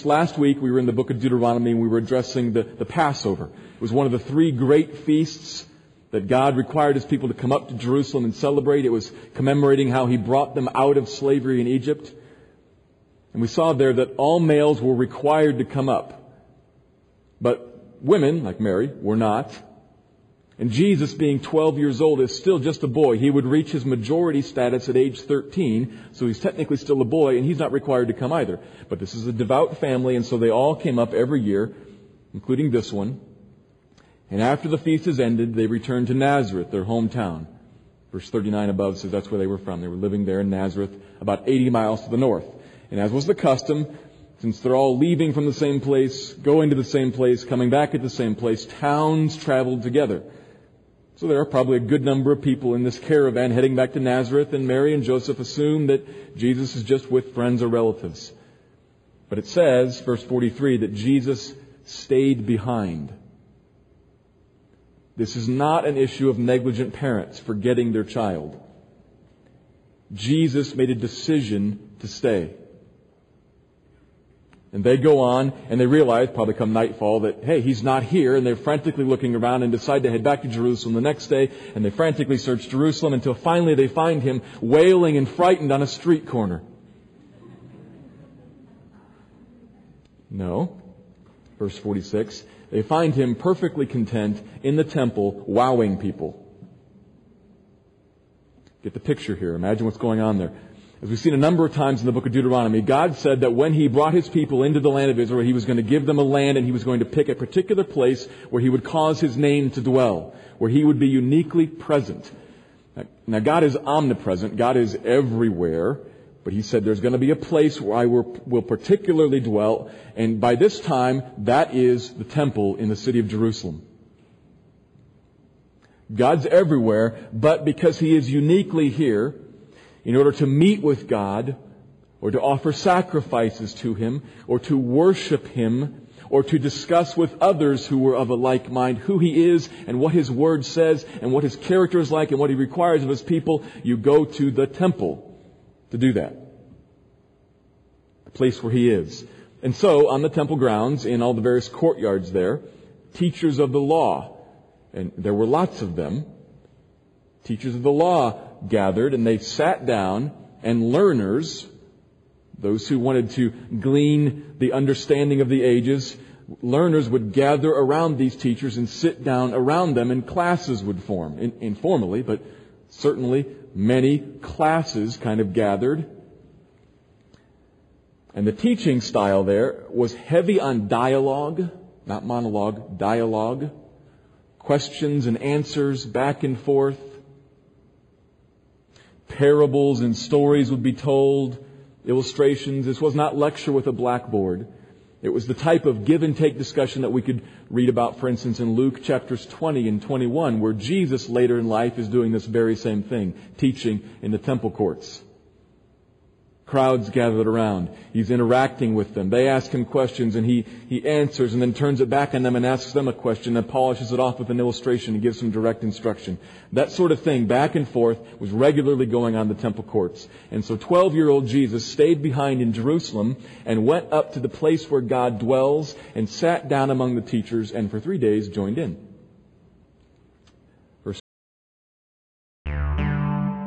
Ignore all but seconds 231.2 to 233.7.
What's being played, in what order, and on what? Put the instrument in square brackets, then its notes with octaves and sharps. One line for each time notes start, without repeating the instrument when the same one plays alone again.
[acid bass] D2
[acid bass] D3 [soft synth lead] G3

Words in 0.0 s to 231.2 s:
last week we were in the book of Deuteronomy and we were addressing the, the Passover. It was one of the three great feasts that God required his people to come up to Jerusalem and celebrate. It was commemorating how he brought them out of slavery in Egypt. And we saw there that all males were required to come up. But women, like Mary, were not. And Jesus, being 12 years old, is still just a boy. He would reach his majority status at age 13, so he's technically still a boy, and he's not required to come either. But this is a devout family, and so they all came up every year, including this one. And after the feast is ended, they returned to Nazareth, their hometown. Verse 39 above says that's where they were from. They were living there in Nazareth, about 80 miles to the north. And as was the custom, since they're all leaving from the same place, going to the same place, coming back at the same place, towns traveled together. So there are probably a good number of people in this caravan heading back to Nazareth, and Mary and Joseph assume that Jesus is just with friends or relatives. But it says, verse 43, that Jesus stayed behind. This is not an issue of negligent parents forgetting their child. Jesus made a decision to stay. And they go on and they realize, probably come nightfall, that, hey, he's not here. And they're frantically looking around and decide to head back to Jerusalem the next day. And they frantically search Jerusalem until finally they find him wailing and frightened on a street corner. No. Verse 46. They find him perfectly content in the temple, wowing people. Get the picture here. Imagine what's going on there. As we've seen a number of times in the book of Deuteronomy, God said that when He brought His people into the land of Israel, He was going to give them a land and He was going to pick a particular place where He would cause His name to dwell, where He would be uniquely present. Now God is omnipresent, God is everywhere, but he said there's going to be a place where I will particularly dwell, and by this time, that is the temple in the city of Jerusalem. God's everywhere, but because he is uniquely here, in order to meet with God, or to offer sacrifices to him, or to worship him, or to discuss with others who were of a like mind who he is and what his word says and what his character is like and what he requires of his people, you go to the temple to do that. The place where he is. And so, on the temple grounds, in all the various courtyards there, teachers of the law, and there were lots of them, teachers of the law gathered and they sat down and learners, those who wanted to glean the understanding of the ages, learners would gather around these teachers and sit down around them and classes would form, in, informally, but certainly many classes kind of gathered. And the teaching style there was heavy on dialogue, not monologue, dialogue, questions and answers back and forth. Parables and stories would be told, illustrations. This was not lecture with a blackboard. It was the type of give and take discussion that we could read about, for instance, in Luke chapters 20 and 21, where Jesus later in life is doing this very same thing, teaching in the temple courts. Crowds gathered around. He's interacting with them. They ask him questions and he, he answers and then turns it back on them and asks them a question and polishes it off with an illustration and gives some direct instruction. That sort of thing, back and forth, was regularly going on the temple courts. And so 12 year old Jesus stayed behind in Jerusalem and went up to the place where God dwells and sat down among the teachers and for three days joined in. Verse